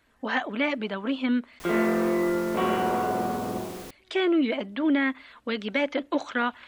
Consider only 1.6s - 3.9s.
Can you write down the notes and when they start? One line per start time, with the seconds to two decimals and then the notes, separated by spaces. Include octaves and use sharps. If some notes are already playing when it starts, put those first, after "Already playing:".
1.65 F3 A3
2.54 B1 G#2 F#4